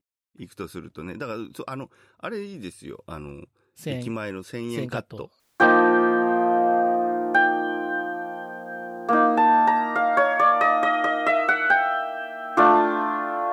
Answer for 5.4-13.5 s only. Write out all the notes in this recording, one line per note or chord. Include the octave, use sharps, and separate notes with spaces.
F3 A#3 D#4 G5
G5
A#3 D#4
A5
A#5
F5
C#5
D5
D#5
D#5
D#5
E5
F#5
G5
A3 D4 F4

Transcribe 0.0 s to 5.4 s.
行くとするとね。だから、あの、あれいいですよ。あの、1000 駅前の1000円カット。。